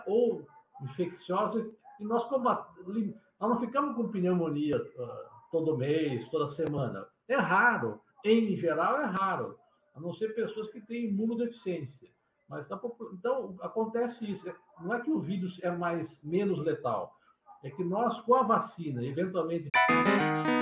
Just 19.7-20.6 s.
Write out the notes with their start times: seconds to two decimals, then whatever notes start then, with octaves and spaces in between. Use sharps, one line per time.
19.74 E5 F#5 B5 A6 D7
19.88 D2 E3 B3 D#6 C7
20.05 G3 G#3 C4
20.18 D#3 F#5
20.45 B3 D#4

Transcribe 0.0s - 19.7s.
ou infecciosa, e nós combatemos. Nós não ficamos com pneumonia uh, todo mês, toda semana. É raro. Em geral, é raro. A não ser pessoas que têm imunodeficiência. Mas tá, então acontece isso. Não é que o vírus é mais menos letal, é que nós com a vacina, eventualmente